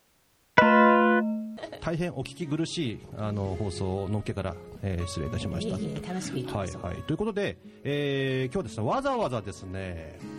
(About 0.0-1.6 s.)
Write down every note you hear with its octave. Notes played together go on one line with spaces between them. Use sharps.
A3 F4 B4 D#5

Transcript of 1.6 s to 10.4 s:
大変お聞き苦しい、あの、放送をのっけから、えー失礼いたしました。いえいえ楽しくいきはい、ましょう、はい。ということで、えー今日ですね、わざわざですね、